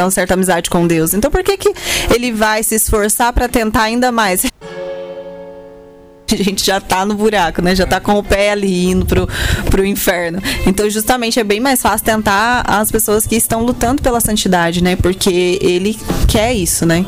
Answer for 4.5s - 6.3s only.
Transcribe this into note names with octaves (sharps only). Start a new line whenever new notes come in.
F3 C#4 A4